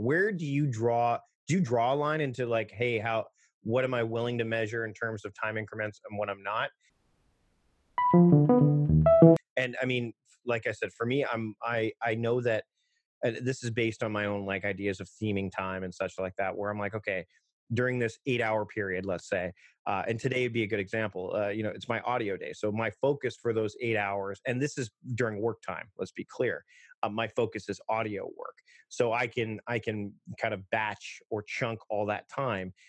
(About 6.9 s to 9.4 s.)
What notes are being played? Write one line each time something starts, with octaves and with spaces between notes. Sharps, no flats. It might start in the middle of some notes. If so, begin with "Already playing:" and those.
B5
F3
D3
B3
D3
D#2
E5
E3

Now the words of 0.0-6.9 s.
Where do you draw? Do you draw a line into like, hey, how? What am I willing to measure in terms of time increments and what I'm not?